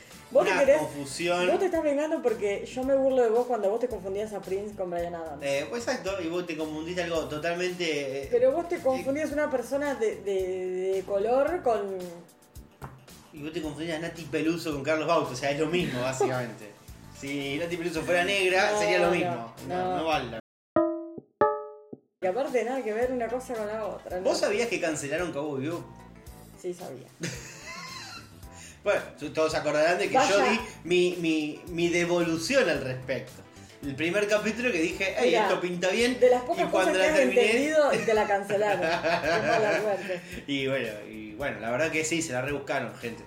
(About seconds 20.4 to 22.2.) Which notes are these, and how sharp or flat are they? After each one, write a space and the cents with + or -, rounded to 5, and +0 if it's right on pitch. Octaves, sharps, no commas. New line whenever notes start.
E4 +20 D#5 +0
G#4 +40 D5 +0